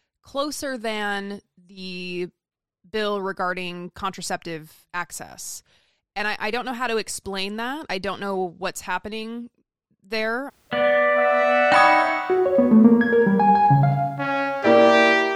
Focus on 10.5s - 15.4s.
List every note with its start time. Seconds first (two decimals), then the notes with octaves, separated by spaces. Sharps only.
10.73 B3 D5
11.17 E5 F#5
11.72 D#4 C#5 G5 B5 D#6
12.30 F#4
12.46 C#5
12.58 B3
12.71 A3
12.84 A#3
13.01 G#6
13.13 A#4
13.26 G3
13.40 G#5
13.55 G#5
13.70 C#3
13.83 F5
14.19 C#4
14.64 A#3 E4 G4 D5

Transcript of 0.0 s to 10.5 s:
closer than the bill regarding contraceptive access. And I, I don't know how to explain that. I don't know what's happening there.